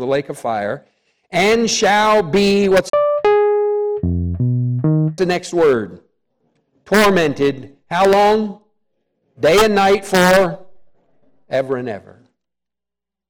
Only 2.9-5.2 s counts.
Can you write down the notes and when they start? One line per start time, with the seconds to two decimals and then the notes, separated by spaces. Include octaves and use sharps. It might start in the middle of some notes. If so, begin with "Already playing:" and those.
2.93 D5
3.25 G#4
4.03 F2
4.40 B2
4.84 D#3